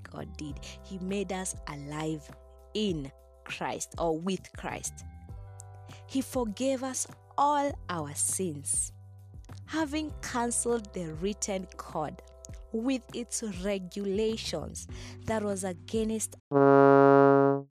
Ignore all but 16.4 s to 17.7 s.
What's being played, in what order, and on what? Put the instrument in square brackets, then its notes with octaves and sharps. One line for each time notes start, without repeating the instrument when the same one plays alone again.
[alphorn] C#3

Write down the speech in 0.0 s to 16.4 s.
God did. He made us alive in Christ or with Christ. He forgave us all our sins, having cancelled the written code with its regulations that was against